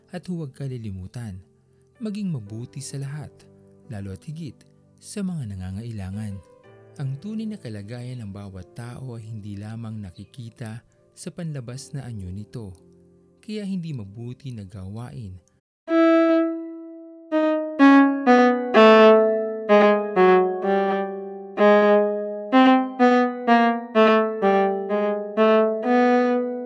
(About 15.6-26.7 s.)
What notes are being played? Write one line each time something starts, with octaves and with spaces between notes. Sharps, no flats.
E4
D#4
C#4
B3
A3
G#3
F#3
G3
G#3
C4
B3
A#3
A3
G3
G#3
A3
B3